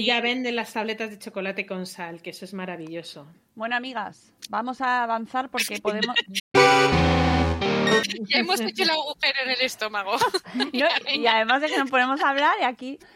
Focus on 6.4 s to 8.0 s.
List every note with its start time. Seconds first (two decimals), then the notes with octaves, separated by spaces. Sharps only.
6.55 C#3 G4 B4 C#7
6.92 E2 B3 C4
7.62 G3 A#3
7.87 A3 A#6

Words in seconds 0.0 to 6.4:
Y ya venden las tabletas de chocolate con sal, que eso es maravilloso. Bueno, amigas, vamos a avanzar porque podemos.